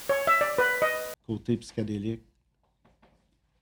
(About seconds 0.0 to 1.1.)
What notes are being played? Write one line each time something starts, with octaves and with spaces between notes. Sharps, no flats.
C#5
E5
D5
B4
D#5